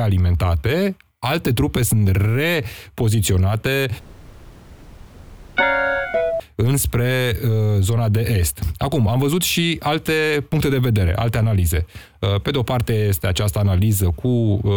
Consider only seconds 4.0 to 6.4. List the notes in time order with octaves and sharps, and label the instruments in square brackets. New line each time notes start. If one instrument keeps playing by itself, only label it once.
[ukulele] C#4 D5 A#5 [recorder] C#5 [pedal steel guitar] F5 F#5
[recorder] B4 [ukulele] E5